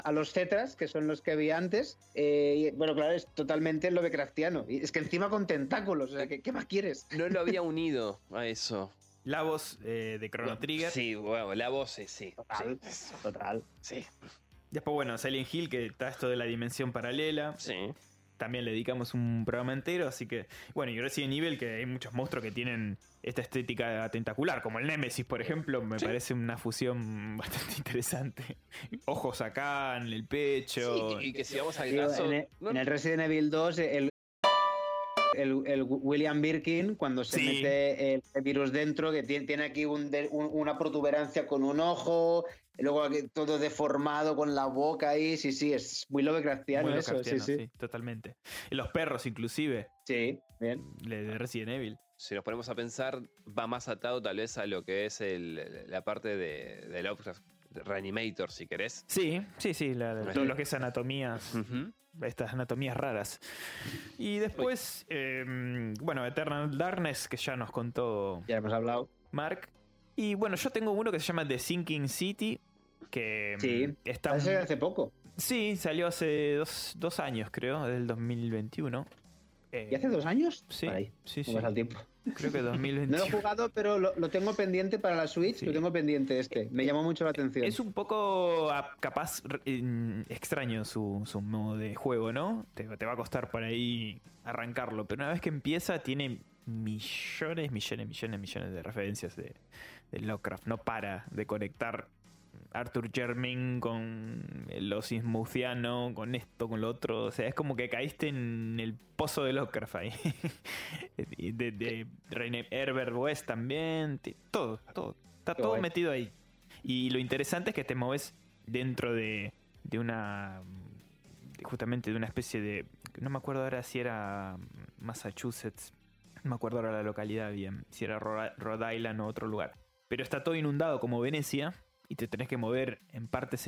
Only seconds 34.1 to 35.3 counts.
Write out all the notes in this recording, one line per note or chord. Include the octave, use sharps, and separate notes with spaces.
D5 B5 D6
D5